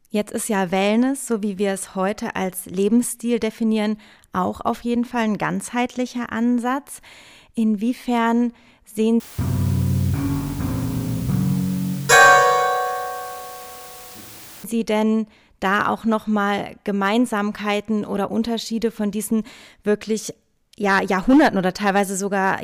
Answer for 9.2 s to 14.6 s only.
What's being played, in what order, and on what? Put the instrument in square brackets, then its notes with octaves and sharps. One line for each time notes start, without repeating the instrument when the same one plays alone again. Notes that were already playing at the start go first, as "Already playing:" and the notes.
[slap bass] F#2 C3 B3
F#1 F#2 D3 C#4
E1 A#1 C4
C#3 F#3
[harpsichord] A#4 B4 C#5 D5 F#5 G5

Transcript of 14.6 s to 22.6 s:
Sie denn da auch nochmal Gemeinsamkeiten oder Unterschiede von diesen wirklich ja, Jahrhunderten oder teilweise sogar